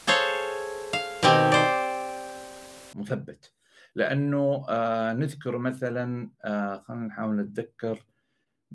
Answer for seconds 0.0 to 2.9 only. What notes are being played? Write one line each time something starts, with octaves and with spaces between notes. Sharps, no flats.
G#4 A4 C5 C#5 F5
F5
B2 D#3 C4 D#4 G4 G#5
C5 D5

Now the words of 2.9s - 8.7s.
مثبت. لأنه آه، نذكر مثلا خلينا نحاول نتذكر